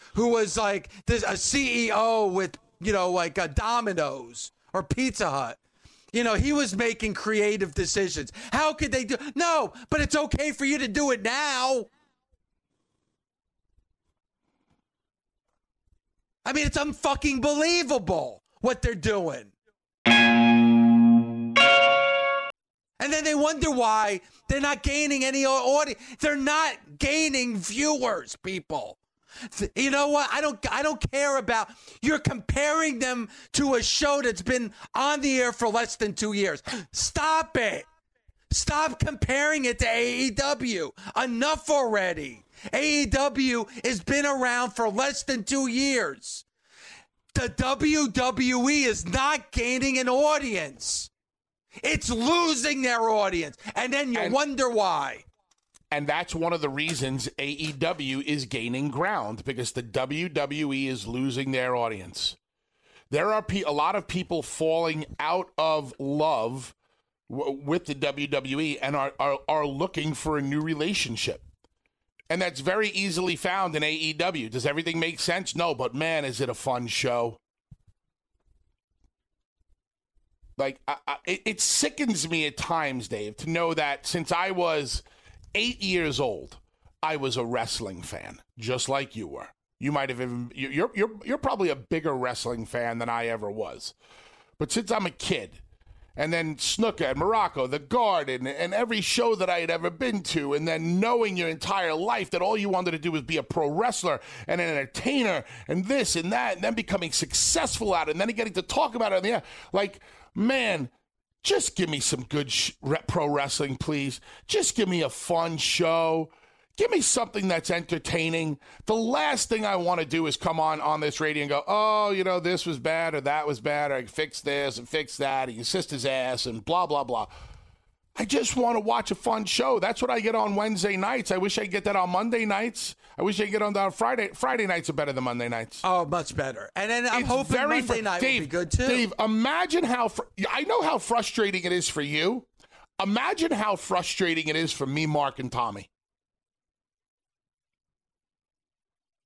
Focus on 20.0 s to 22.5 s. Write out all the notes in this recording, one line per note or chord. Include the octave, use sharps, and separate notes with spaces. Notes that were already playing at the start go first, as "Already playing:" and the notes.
A#2 G#5
C#5 F5